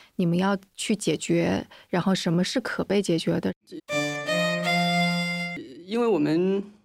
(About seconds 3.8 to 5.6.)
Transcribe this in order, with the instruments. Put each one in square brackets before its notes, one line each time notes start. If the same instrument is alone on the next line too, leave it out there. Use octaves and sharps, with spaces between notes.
[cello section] D3 [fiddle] D5
[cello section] F3 [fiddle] D#5
[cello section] F3 [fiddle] F5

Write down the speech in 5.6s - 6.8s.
因为我们